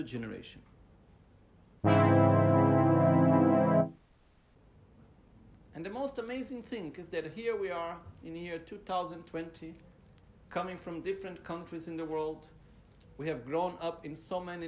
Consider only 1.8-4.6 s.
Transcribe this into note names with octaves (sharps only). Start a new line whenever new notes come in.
G#2 C#3 E3 C4 E4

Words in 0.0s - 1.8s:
generation.